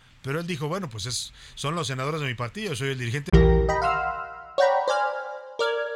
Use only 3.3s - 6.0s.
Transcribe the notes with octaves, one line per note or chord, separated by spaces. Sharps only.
A#1 D#2 E3 G4 A#4 A#6
D#5 G5 A#5 B5
F5 F#5 C6 E6 F6
C#5 D5 F#5 G5 A#5 B5
C5 D5 G#5 F6
A#4 D5 F6 G#6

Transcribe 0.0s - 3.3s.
Pero él dijo, bueno, pues es, son los senadores de mi partido, soy el dirigente